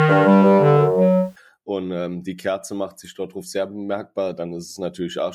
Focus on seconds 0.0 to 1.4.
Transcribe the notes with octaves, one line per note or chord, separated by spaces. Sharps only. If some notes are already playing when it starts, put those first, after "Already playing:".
Already playing: D#3
G2
G3
G2
D3
F#2
F#3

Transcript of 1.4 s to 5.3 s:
und ähm, die Kerze macht sich dort drauf sehr bemerkbar, dann ist es natürlich auch